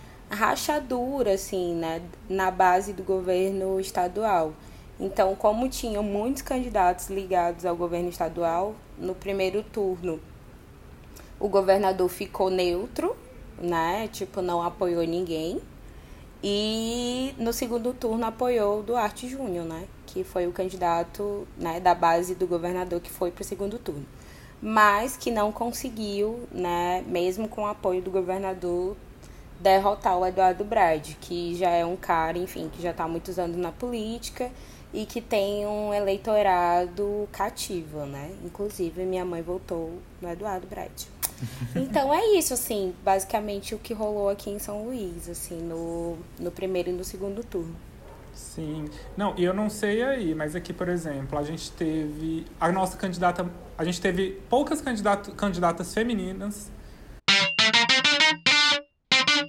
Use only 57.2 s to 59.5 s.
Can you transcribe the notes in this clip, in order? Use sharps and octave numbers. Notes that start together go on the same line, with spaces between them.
G3
A3
A#3
C4
D4
D#4
C4
D4
C4
D4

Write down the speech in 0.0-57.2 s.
rachadura, assim, né, na base do governo estadual. Então, como tinham muitos candidatos ligados ao governo estadual, no primeiro turno o governador ficou neutro, né? Tipo, não apoiou ninguém. E no segundo turno apoiou Duarte Júnior, né? que foi o candidato né, da base do governador que foi para o segundo turno. Mas que não conseguiu, né, mesmo com o apoio do governador, derrotar o Eduardo Brade, que já é um cara, enfim, que já está muitos anos na política e que tem um eleitorado cativo, né? Inclusive, minha mãe votou no Eduardo Brade. Então é isso, assim, basicamente o que rolou aqui em São Luís, assim, no, no primeiro e no segundo turno. Sim. Não, eu não sei aí, mas aqui, por exemplo, a gente teve. A nossa candidata. A gente teve poucas candidato, candidatas femininas,